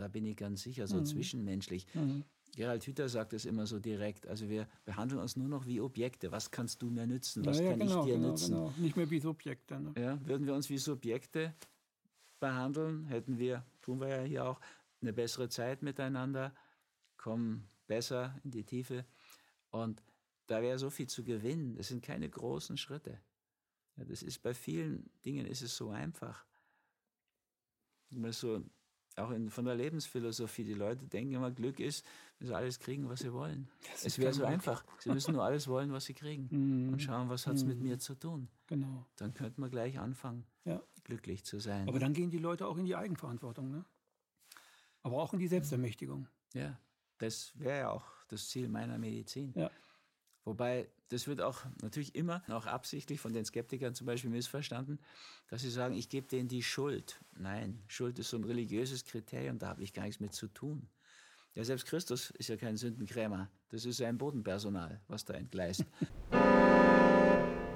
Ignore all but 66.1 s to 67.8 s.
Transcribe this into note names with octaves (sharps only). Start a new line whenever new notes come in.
C#3 F3 G3 B3 A4